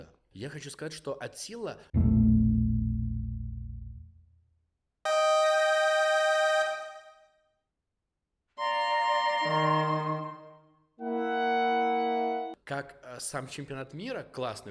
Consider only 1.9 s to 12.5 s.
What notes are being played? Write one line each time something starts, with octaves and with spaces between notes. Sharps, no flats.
E1 A#1 A3
D#5 G5
D5 F5 A#5 C6
D#3
A#3 E4 F#5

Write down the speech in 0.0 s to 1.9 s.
да? да. Я хочу сказать, что Атила,